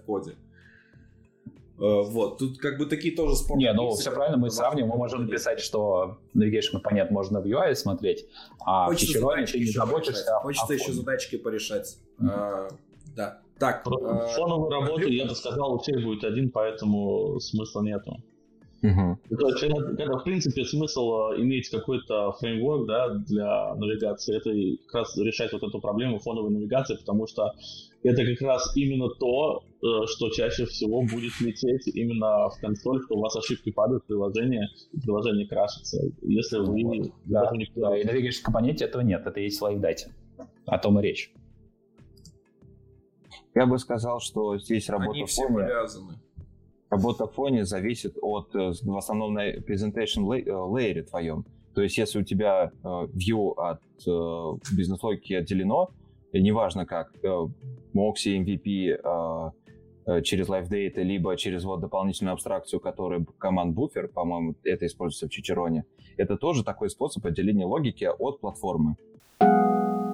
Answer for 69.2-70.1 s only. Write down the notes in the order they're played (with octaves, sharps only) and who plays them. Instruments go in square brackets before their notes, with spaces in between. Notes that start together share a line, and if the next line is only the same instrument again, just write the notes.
[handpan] F#3 G#3 B3 G#4 F5 F#5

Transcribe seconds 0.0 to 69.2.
в коде. Э, вот, тут как бы такие тоже спорные. Не, ну все правильно, мы сравним, мы можем написать, что Navigation компонент можно в UI смотреть, а Хочется в Фичероне ты не заботишься. Хочется еще задачки порешать. Mm-hmm. А, да. Так. Фоновую а, работу, я бы сказал, у всех будет один, поэтому смысла нету. Uh-huh. Это, это, в принципе, смысл э, иметь какой-то фреймворк да, для навигации. Это как раз решать вот эту проблему фоновой навигации, потому что это как раз именно то, э, что чаще всего будет лететь именно в консоль, что у вас ошибки падают в приложение, и приложение крашится. Если вы... Да, да, да. и на Navigation компоненте этого нет, это есть в LiveDate. О том и речь. Я бы сказал, что здесь работа Они все фоне, повязаны. Работа в фоне зависит от, э, в основном, на presentation layer э, твоем. То есть, если у тебя view от бизнес-логики отделено, неважно как, Moxie, MVP через LiveData, либо через вот дополнительную абстракцию, которая команд буфер, по-моему, это используется в Чичероне, это тоже такой способ отделения логики от платформы.